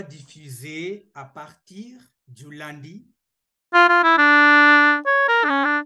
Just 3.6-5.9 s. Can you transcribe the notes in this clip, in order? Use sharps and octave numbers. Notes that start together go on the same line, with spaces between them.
F4
F4
E4
D4
C#5
A#4
D4
C#4
D4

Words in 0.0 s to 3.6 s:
diffusée à partir du lundi,